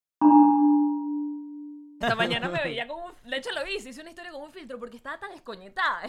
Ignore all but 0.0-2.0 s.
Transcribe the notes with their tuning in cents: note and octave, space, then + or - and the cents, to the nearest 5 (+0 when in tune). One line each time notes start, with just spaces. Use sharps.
D4 +0 A#5 +15